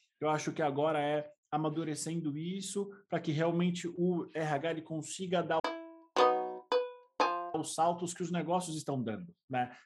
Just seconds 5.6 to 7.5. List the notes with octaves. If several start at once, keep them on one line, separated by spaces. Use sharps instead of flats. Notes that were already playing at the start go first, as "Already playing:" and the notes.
E4
F#3 B3 D#4
B4
F3 G#5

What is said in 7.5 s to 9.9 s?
os saltos que os negócios estão dando. Né?